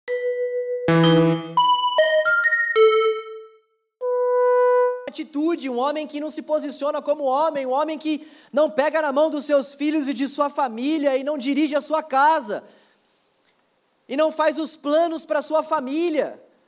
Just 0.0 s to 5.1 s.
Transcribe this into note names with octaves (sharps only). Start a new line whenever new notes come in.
B4
E3
D#4 B4
B5
D#5
F6
A#6
A4
B4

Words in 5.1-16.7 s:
atitude, um homem que não se posiciona como homem, um homem que não pega na mão dos seus filhos e de sua família e não dirige a sua casa, e não faz os planos para a sua família,